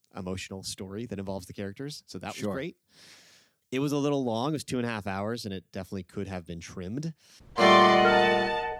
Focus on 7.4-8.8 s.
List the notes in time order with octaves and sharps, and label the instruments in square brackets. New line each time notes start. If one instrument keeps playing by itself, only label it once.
[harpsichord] A#2 G3 A3 [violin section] D5 C6 [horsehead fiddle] D#5 F#5
[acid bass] A#4 [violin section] A5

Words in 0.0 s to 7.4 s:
emotional story that involves the characters. So that Sure. was great. It was a little long. It was two and a half hours and it definitely could have been trimmed.